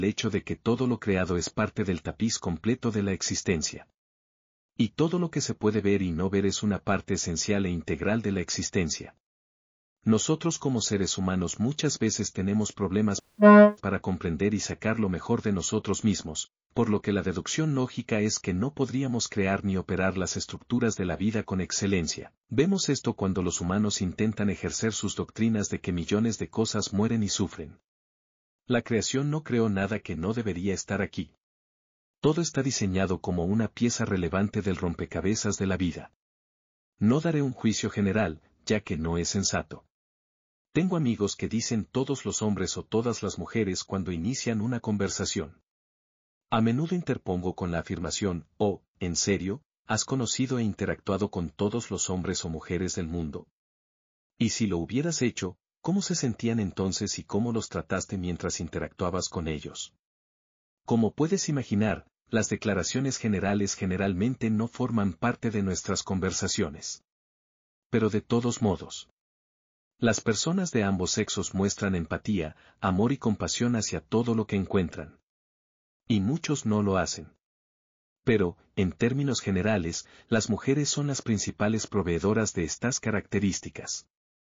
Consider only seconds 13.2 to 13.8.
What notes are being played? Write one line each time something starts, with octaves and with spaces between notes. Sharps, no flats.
G#3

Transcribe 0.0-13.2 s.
hecho de que todo lo creado es parte del tapiz completo de la existencia. Y todo lo que se puede ver y no ver es una parte esencial e integral de la existencia. Nosotros como seres humanos muchas veces tenemos problemas